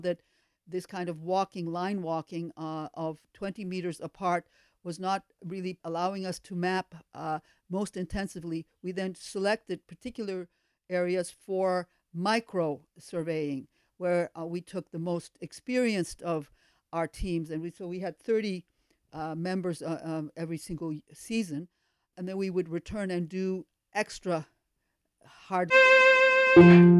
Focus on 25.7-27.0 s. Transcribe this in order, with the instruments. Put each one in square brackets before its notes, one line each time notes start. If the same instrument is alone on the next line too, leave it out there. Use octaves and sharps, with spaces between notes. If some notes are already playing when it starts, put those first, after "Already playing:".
Already playing: [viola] C5
[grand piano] F3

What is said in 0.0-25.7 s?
that this kind of walking, line walking uh, of 20 meters apart was not really allowing us to map uh, most intensively. We then selected particular areas for micro surveying where uh, we took the most experienced of our teams, and we so we had 30 uh, members uh, um, every single season, and then we would return and do extra hard